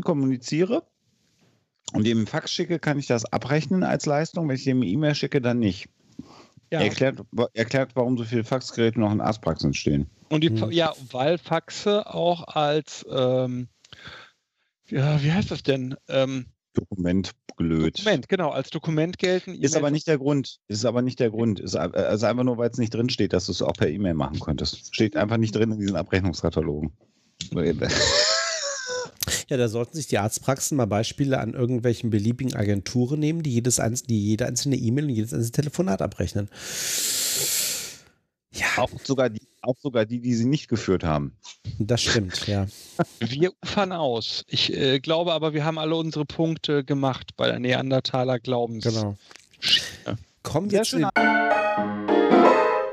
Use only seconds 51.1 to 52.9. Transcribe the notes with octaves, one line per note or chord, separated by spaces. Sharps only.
A3 D4 F5 A5 F#6 C#7
D#5 G#5
G#2
D4 D#4 F4 G#4 A#4
F#3 A3 B3 C4 E4 F4
G#4 A4 B4 C5 D#5 A5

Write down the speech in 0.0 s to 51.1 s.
kommuniziere und ihm einen Fax schicke, kann ich das abrechnen als Leistung. Wenn ich ihm eine E-Mail schicke, dann nicht. Ja. Erklärt, erklärt, warum so viele Faxgeräte noch in Arztpraxen stehen. Und die, Hm. ja, weil Faxe auch als, ähm, ja, wie heißt das denn? Ähm, Dokument blöd. Dokument, genau, als Dokument gelten. Ist aber nicht der Grund. Ist aber nicht der Grund. Ist also einfach nur, weil es nicht drin steht, dass du es auch per E-Mail machen könntest. Steht einfach nicht drin in diesen Abrechnungskatalogen. Ja, da sollten sich die Arztpraxen mal Beispiele an irgendwelchen beliebigen Agenturen nehmen, die, jedes einz die jede einzelne E-Mail und jedes einzelne Telefonat abrechnen. Ja, Auch sogar die, auch sogar die, die sie nicht geführt haben. das stimmt, ja. Wir ufern aus. Ich äh, glaube aber, wir haben alle unsere Punkte gemacht bei der Neandertaler Glaubens. Genau. Wir Sehr zu schöner